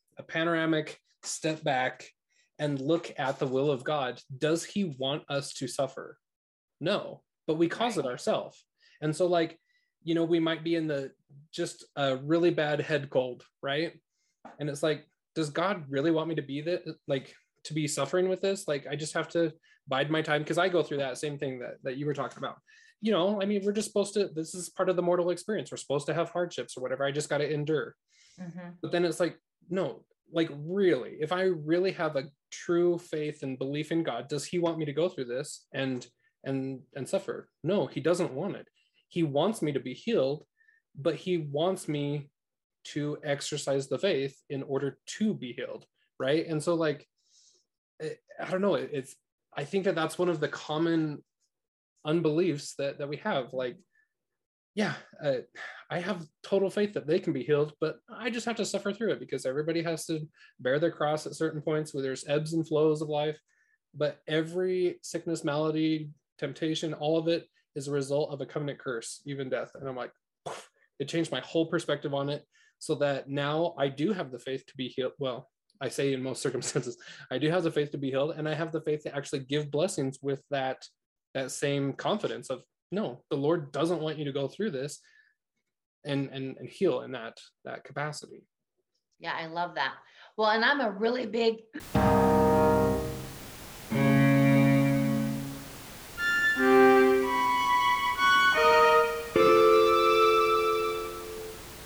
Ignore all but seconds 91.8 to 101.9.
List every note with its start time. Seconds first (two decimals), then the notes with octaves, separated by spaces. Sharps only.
91.95 C2 G#2 D#3
93.92 C#3 A3
96.18 F6 A6
96.57 C4 G4
97.25 B5 C#6
98.17 C#6 F#6
98.55 A#4 D#5
99.36 F4 A4 C5 D6 E6